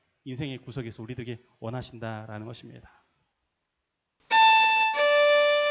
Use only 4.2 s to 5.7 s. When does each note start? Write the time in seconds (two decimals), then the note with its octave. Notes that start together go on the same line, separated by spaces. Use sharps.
4.30 A5
4.95 D5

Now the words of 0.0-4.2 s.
인생의 구석에서 우리들에게 원하신다라는 것입니다.